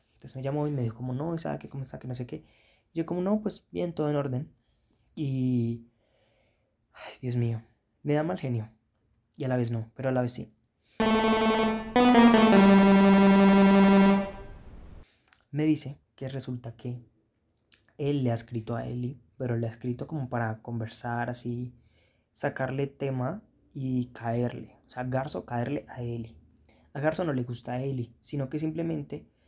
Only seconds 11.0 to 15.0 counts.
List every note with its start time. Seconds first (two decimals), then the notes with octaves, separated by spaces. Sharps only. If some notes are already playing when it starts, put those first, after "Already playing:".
Already playing: A3
11.96 B3
12.14 A#3
12.34 A3
12.52 G3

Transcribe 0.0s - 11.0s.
Entonces me llamó y me dijo como, no, ¿sabe qué? ¿Cómo está? Que no sé qué. Yo como, no, pues bien, todo en orden. Y, ay, Dios mío, me da mal genio. Y a la vez no, pero a la vez sí.